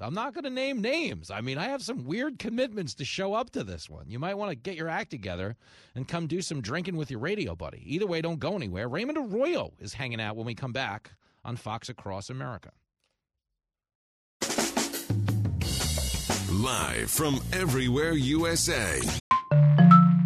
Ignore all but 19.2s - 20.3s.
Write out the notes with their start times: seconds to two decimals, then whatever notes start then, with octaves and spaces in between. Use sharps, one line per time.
19.31 C6
19.51 D3
19.78 F3
19.91 E6